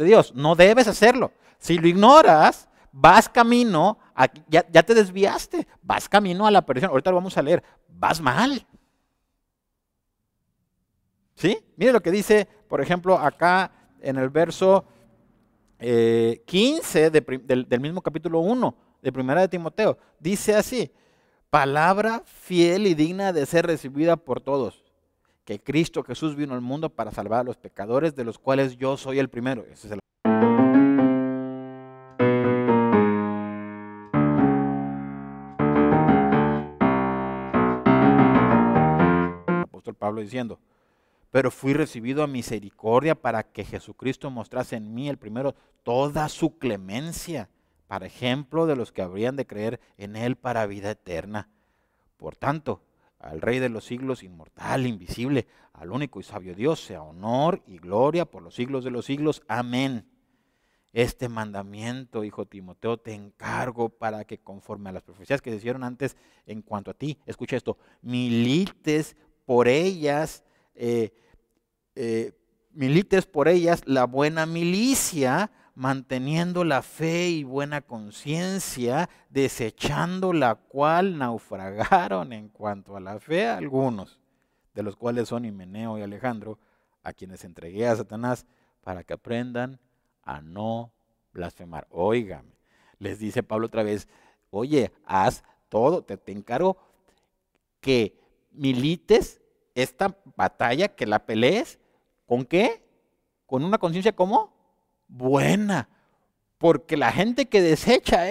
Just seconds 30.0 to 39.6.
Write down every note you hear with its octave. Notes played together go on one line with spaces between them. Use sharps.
A2 A3
A#2 A#3
C3 C4
C#3 C#4
C3 C4
B2 B3
B2 B3
A#2 A#3
G#2 G#3
D2 D3
C#2 C#3
D2 D3
D2 D3
D#2 D#3
C#2 C#3
D2 D3
C2 C3
B1 B2
C2 C3
C#2 C#3
C2 C3
B1 B2
A#1 A#2
D#2 D#3
F2 F3
F3